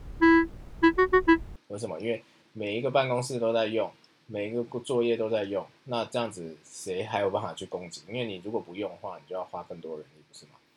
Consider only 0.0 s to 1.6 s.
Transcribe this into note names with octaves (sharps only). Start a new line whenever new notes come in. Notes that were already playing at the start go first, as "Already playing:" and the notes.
E4
E4
F#4
F#4
E4